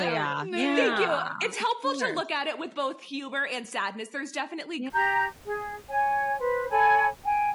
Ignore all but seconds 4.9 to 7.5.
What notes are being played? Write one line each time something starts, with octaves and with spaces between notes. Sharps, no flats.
G4 A#5 G6
G#4
C#5 G#5
B4 C5
A4 C#5 G#5 B5
G5 G#5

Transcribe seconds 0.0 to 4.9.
Yeah. Thank you. It's helpful to look at it with both humor and sadness. There's definitely yeah.